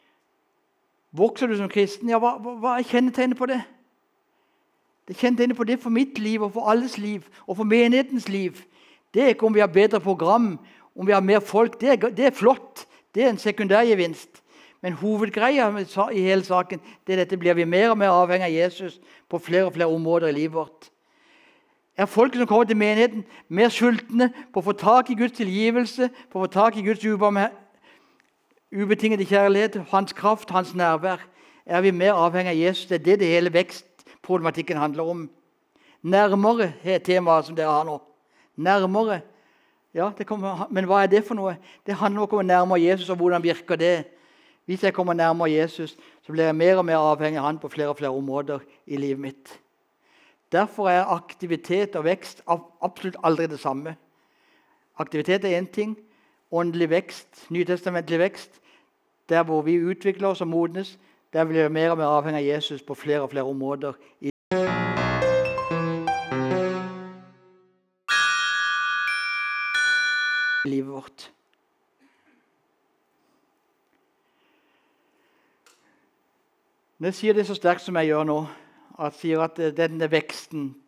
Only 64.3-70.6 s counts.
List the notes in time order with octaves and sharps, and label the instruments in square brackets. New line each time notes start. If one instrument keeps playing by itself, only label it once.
[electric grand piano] F#3
A#1
B1
C5
E7
C6
E3
G5
C3
F#3
[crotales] D6 F6 F#6 G#6 A#6 D#7
D7
F#6 A6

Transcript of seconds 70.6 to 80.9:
livet vårt. Når jeg sier det så sterkt som jeg gjør nå, at jeg sier at denne veksten